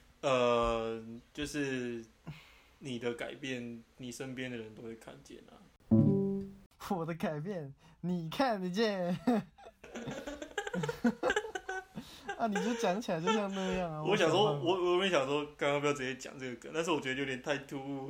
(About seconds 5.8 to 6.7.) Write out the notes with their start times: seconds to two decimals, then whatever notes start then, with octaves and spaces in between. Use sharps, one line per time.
5.91 A2
5.99 D3
6.06 G3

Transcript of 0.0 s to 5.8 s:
呃，就是你的改变，你身边的人都会看见啊。